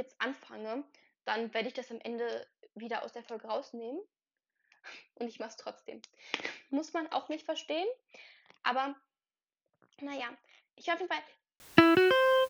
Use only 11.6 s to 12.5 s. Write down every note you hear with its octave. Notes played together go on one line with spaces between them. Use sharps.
E4
F#4
C5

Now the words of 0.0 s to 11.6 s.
jetzt anfange, dann werde ich das am Ende wieder aus der Folge rausnehmen. Und ich mache es trotzdem. Muss man auch nicht verstehen. Aber naja, ich war auf jeden Fall